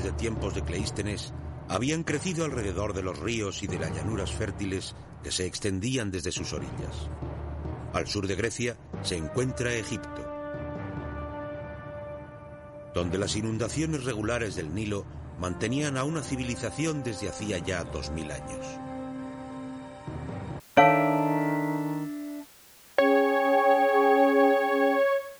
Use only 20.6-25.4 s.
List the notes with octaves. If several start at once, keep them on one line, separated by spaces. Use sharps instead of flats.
D#3 D4 A4 C#5 E5 F5 A5 D7
C#4 G#4 C#5 G5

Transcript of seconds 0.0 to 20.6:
de tiempos de Cleístenes habían crecido alrededor de los ríos y de las llanuras fértiles que se extendían desde sus orillas. Al sur de Grecia se encuentra Egipto, donde las inundaciones regulares del Nilo mantenían a una civilización desde hacía ya dos mil años.